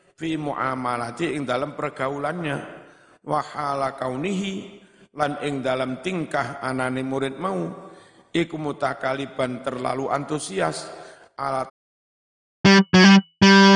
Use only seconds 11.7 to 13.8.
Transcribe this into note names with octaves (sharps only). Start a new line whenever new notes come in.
G3
F#3
G3
G3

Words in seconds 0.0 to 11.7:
fi muamalati ing dalam pergaulannya. Wa hala kaunihi lan ing dalam tingkah anane murid mau iku mutakaliban terlalu antusias ala